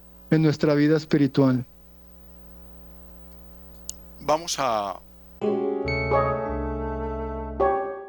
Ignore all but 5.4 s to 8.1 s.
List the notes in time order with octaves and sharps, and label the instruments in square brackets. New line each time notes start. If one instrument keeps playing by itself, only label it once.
[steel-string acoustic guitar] G#3 C#4 [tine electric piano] F#4 G4
[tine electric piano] D2 C3 C#7 [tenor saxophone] A3
[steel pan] G#4 C#5 D#5
[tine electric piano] C2 D4
[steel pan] G4 C#5